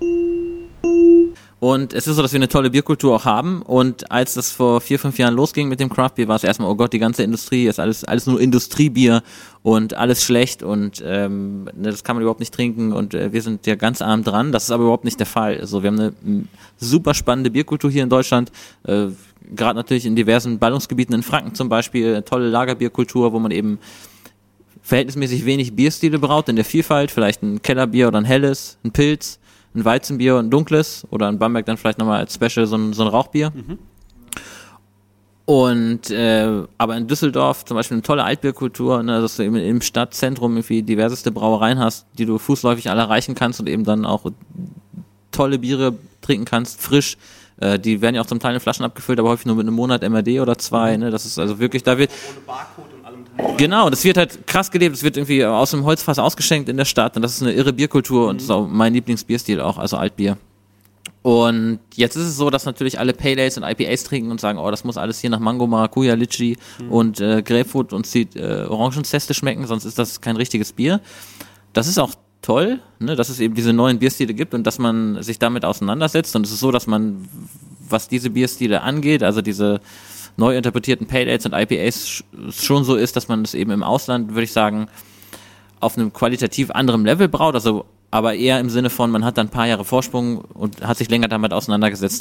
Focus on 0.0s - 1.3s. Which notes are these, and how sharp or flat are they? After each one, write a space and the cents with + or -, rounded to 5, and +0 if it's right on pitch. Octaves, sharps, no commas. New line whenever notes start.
F4 -30
F4 -45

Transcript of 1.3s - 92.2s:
Und es ist so, dass wir eine tolle Bierkultur auch haben. Und als das vor vier, fünf Jahren losging mit dem Craft Beer, war es erstmal, oh Gott, die ganze Industrie ist alles, alles nur Industriebier und alles schlecht und ähm, ne, das kann man überhaupt nicht trinken und äh, wir sind ja ganz arm dran. Das ist aber überhaupt nicht der Fall. Also wir haben eine super spannende Bierkultur hier in Deutschland. Äh, Gerade natürlich in diversen Ballungsgebieten in Franken zum Beispiel, eine tolle Lagerbierkultur, wo man eben verhältnismäßig wenig Bierstile braut in der Vielfalt, vielleicht ein Kellerbier oder ein helles, ein Pilz, ein Weizenbier und ein dunkles oder in Bamberg dann vielleicht nochmal als Special so ein, so ein Rauchbier. Und äh, aber in Düsseldorf zum Beispiel eine tolle Altbierkultur, ne, dass du eben im Stadtzentrum irgendwie diverseste Brauereien hast, die du fußläufig alle erreichen kannst und eben dann auch tolle Biere trinken kannst, frisch. Äh, die werden ja auch zum Teil in Flaschen abgefüllt, aber häufig nur mit einem Monat MRD oder zwei. Ne? Das ist also wirklich, da wird Genau, das wird halt krass gelebt, es wird irgendwie aus dem Holzfass ausgeschenkt in der Stadt und das ist eine irre Bierkultur und das ist auch mein Lieblingsbierstil auch, also Altbier. Und jetzt ist es so, dass natürlich alle Pale Ales und IPAs trinken und sagen, oh, das muss alles hier nach Mango, Maracuja, Litchi und äh, Grapefruit und Zit- äh, Orangenzeste schmecken, sonst ist das kein richtiges Bier. das ist auch toll, ne, dass es eben diese neuen Bierstile gibt und dass man sich damit auseinandersetzt. Und es ist so, dass man, was diese Bierstile angeht, also diese neu interpretierten Pale Ales und IPAs sch- schon so ist, dass man das eben im Ausland, würde ich sagen, auf einem qualitativ anderen Level braut, also aber eher im Sinne von, man hat dann ein paar Jahre Vorsprung und hat sich länger damit auseinandergesetzt.